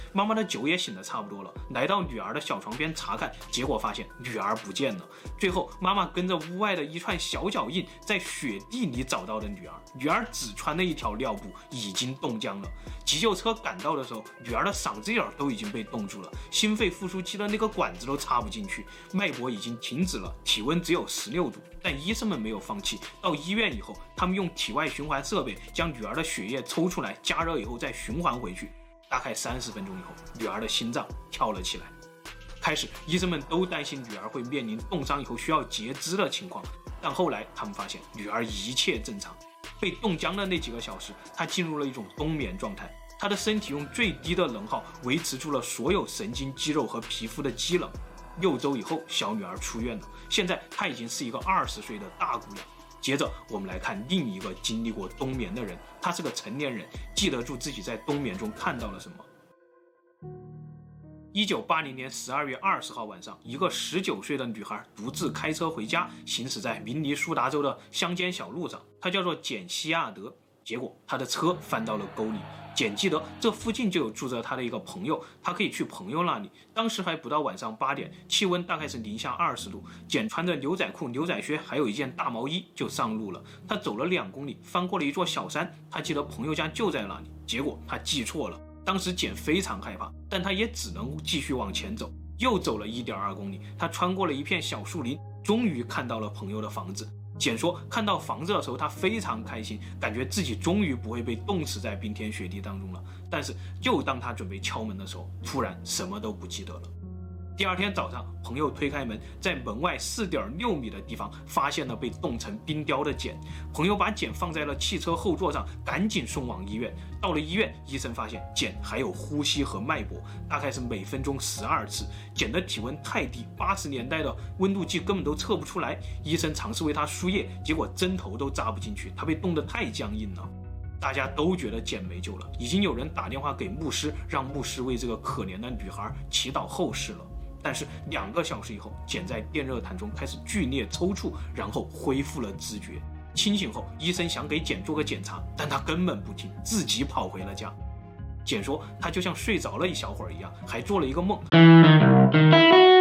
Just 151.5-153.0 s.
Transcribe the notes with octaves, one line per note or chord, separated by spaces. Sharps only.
E3
D#3
C2
D#3
E4
F#4